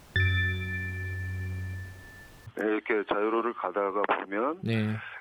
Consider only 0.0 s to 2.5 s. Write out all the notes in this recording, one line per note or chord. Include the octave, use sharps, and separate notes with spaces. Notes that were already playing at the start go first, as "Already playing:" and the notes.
F#2 A6 D7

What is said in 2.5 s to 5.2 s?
네, 이렇게 자유로를 가다가 보면. 네.